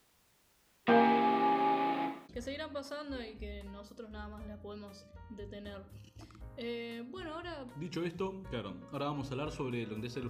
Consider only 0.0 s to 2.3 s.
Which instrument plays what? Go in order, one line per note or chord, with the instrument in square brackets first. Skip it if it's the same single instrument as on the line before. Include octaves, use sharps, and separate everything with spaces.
[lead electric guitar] C#3 E3 [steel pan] A#3 G5 [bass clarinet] G4 [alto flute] G#5